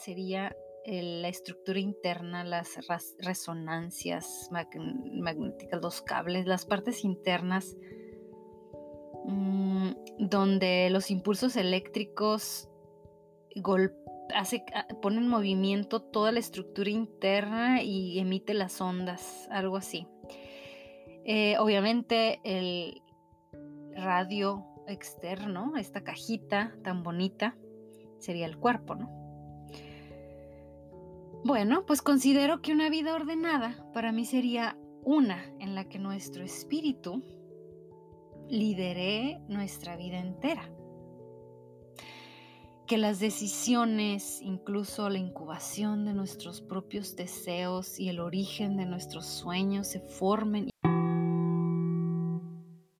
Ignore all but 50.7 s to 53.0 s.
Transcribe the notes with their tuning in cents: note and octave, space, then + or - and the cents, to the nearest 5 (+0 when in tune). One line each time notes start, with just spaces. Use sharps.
E3 +40 F#4 +45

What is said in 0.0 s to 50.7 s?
sería la estructura interna, las resonancias magnéticas, los cables, las partes internas, mm, donde los impulsos eléctricos golpean ah, pone en movimiento toda la estructura interna y emite las ondas, algo así. Eh, obviamente el radio externo, esta cajita tan bonita, sería el cuerpo, ¿no? Bueno, pues considero que una vida ordenada para mí sería una en la que nuestro espíritu lidere nuestra vida entera que las decisiones, incluso la incubación de nuestros propios deseos y el origen de nuestros sueños se formen